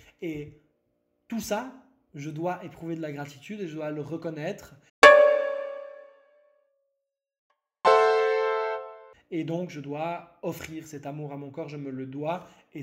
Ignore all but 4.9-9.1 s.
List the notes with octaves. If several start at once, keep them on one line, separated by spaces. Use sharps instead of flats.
C#5 D5
A4 C5 E5 F#5 A5 C6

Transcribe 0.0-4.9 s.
Et tout ça, je dois éprouver de la gratitude et je dois le reconnaître